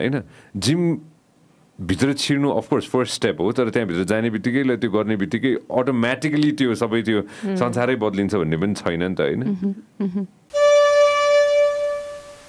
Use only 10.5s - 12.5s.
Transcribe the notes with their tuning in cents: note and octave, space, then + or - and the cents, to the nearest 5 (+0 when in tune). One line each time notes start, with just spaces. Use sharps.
D5 -20